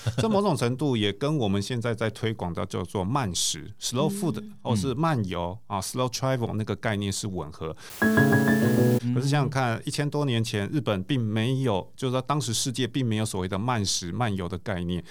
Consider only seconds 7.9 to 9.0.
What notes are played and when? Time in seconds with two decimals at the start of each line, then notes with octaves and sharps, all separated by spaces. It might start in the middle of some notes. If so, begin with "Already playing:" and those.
8.02 A3 G#6
8.17 C#3 G#6
8.32 C#3 G#6
8.48 A3 A6
8.62 B2
8.77 B2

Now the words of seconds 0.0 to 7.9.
这某种程度也跟我们现在在推广的叫做慢食 （slow food） 或是慢游啊 （slow travel） 那个概念是吻合。